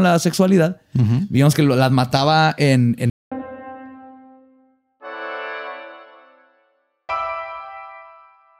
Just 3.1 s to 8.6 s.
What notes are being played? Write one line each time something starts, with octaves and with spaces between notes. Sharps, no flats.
C4
C4 E4 A4 C#5 D5 F#5
E5 G5 B5 D6 E6 D7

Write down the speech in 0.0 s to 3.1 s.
la sexualidad. Vimos que lo- las mataba en, en